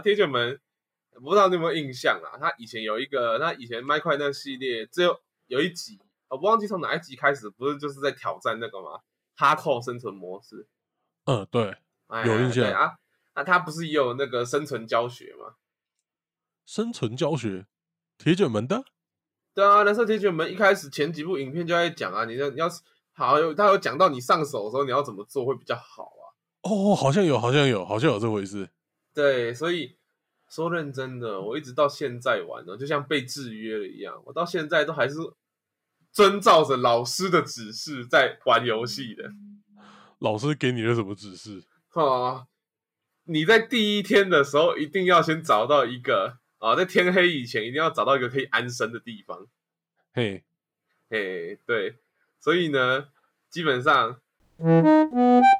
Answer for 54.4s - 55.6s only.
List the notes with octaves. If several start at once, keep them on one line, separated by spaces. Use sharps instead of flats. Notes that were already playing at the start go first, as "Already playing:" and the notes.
E3
D#4
B3
G5